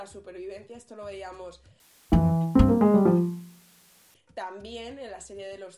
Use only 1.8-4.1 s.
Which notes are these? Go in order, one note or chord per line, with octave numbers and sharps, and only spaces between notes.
F2 E3
G2 C4
A#3
G#3
G3
F3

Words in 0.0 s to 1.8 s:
la supervivencia, esto lo veíamos